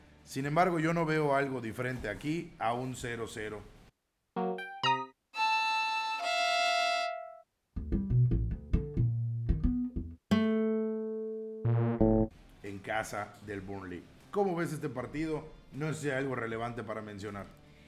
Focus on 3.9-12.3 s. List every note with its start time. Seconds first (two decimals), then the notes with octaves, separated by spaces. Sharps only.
4.36 F#3 A#3
4.58 G5
4.83 C3 A#5 D#6 B6
5.35 A5 E6
6.21 E5 F5
7.76 D2
7.92 G3
8.10 B2
8.31 A1
8.51 D2
8.73 D3
8.97 A#2
9.49 D#3
9.63 B3
9.96 E2
10.31 A3
11.65 A#2
12.01 E1 A2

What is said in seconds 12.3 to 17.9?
en casa del Burnley. ¿Cómo ves este partido? No sé si hay algo relevante para mencionar.